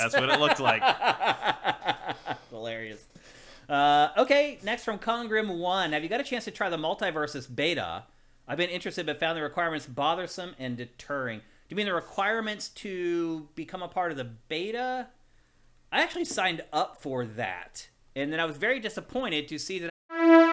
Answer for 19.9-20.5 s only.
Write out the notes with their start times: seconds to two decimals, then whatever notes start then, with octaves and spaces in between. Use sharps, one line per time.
20.09 E4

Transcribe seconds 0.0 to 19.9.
That's what it looked like. Hilarious. Uh, okay, next from Congrim One. Have you got a chance to try the Multiversus beta? I've been interested, but found the requirements bothersome and deterring. Do you mean the requirements to become a part of the beta? I actually signed up for that, and then I was very disappointed to see that